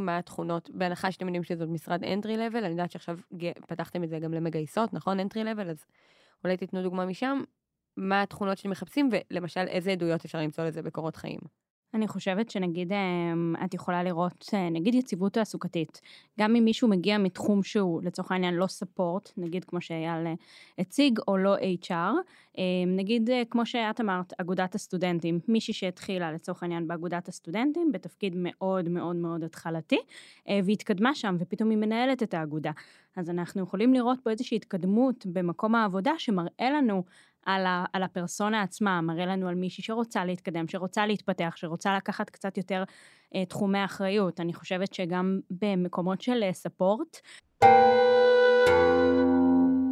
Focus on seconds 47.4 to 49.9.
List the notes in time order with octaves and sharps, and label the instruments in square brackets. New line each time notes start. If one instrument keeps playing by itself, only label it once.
[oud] A#3 [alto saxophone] B4 [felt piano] G5
[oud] F2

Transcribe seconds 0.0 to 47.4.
מה התכונות, בהנחה שאתם יודעים שזאת משרד entry level, אני יודעת שעכשיו פתחתם את זה גם למגייסות, נכון? entry level, אז אולי תיתנו דוגמה משם, מה התכונות שאתם מחפשים, ולמשל איזה עדויות אפשר למצוא לזה בקורות חיים. אני חושבת שנגיד אמ, את יכולה לראות, אה, נגיד יציבות תעסוקתית. גם אם מישהו מגיע מתחום שהוא לצורך העניין לא ספורט, נגיד כמו שאייל אה, הציג, או לא HR, אמ, נגיד אה, כמו שאת אמרת, אגודת הסטודנטים, מישהי שהתחילה לצורך העניין באגודת הסטודנטים, בתפקיד מאוד מאוד מאוד התחלתי, והתקדמה שם, ופתאום היא מנהלת את האגודה. אז אנחנו יכולים לראות פה איזושהי התקדמות במקום העבודה שמראה לנו על, ה, על הפרסונה עצמה, מראה לנו על מישהי שרוצה להתקדם, שרוצה להתפתח, שרוצה לקחת קצת יותר אה, תחומי אחריות. אני חושבת שגם במקומות של ספורט,